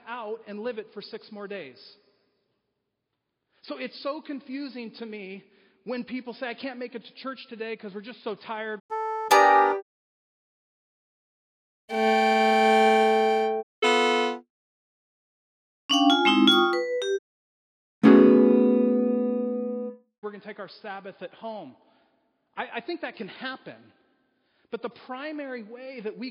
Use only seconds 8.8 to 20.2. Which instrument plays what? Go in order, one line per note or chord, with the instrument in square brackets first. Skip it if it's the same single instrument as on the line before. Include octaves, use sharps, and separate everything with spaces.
[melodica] A4
[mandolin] B3 D5 A#5 [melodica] D4 A#4 [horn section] G4 [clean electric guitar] G#5
[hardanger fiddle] A3 G5
[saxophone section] B3 F4 A4
[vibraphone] C#4 D4 F5 G5
F4 G#5
G#3 C4 D#4 E4
F4 G5 C#6 D#6
B4
G4
[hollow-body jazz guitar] A3 B3 C#4 F#4 G#4